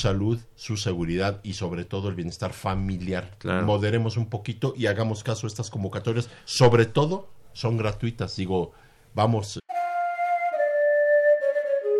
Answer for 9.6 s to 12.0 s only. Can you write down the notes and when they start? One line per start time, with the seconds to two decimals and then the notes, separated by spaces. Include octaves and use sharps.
9.69 F#5
9.73 F5
10.53 D#5
10.58 D5
11.41 C#5
11.53 D5
11.65 C#5
11.83 G#4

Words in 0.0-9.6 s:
salud, su seguridad y sobre todo el bienestar familiar. Moderemos un poquito y hagamos caso a estas convocatorias. Sobre todo son gratuitas, digo, vamos,